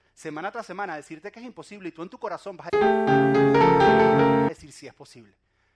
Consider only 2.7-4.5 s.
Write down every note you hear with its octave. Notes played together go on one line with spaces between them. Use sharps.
G#4
A3 G4
C#3 G4
C#3 G#4
A#4
F3 A4
G4
A3
A4
C#3
A#4